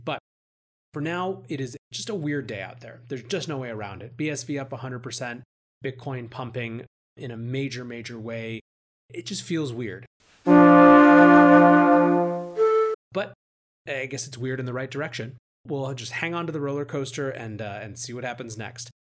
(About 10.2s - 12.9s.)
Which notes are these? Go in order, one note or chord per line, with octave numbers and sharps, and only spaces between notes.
F3 D4
A4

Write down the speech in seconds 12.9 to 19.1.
But I guess it's weird in the right direction. We'll just hang on to the roller coaster and, uh, and see what happens next.